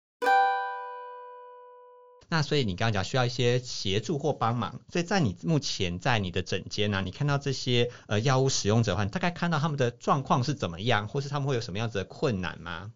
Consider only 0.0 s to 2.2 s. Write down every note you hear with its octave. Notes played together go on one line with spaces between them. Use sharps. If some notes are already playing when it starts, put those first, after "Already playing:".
B4 D5 G5